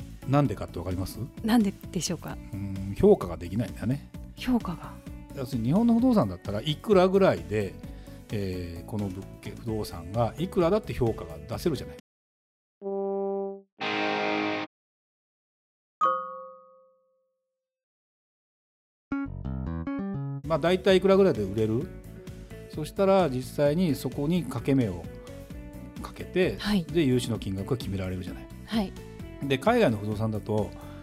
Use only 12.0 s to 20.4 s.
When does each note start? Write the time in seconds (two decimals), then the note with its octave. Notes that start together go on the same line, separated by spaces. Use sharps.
12.83 G3
13.81 G#2 D#3 C4
16.01 C5 C#6 D#6
19.12 C#4
19.26 F#1
19.45 C2
19.67 E2
19.87 C#4
19.99 G3
20.14 C#3